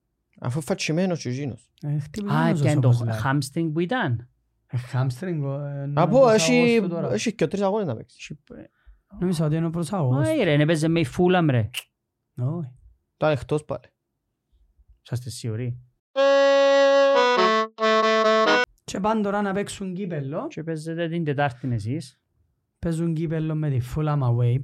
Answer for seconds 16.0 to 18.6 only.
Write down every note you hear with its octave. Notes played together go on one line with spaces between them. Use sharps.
C#4
B3
F#3 A3
A3
A3
A3
D#3 G#3 B3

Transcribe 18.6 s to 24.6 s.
Και πάνε τώρα να παίξουν κύπελλο. Και παίζετε την Τετάρτη εσείς. Παίζουν κύπελλο με τη Fulham away.